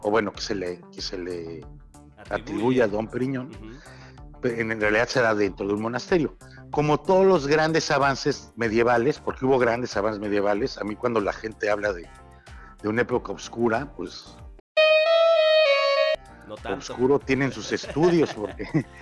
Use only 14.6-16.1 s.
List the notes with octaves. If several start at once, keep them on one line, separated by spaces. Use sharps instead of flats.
D#5
E5
D#5
C#5
D#5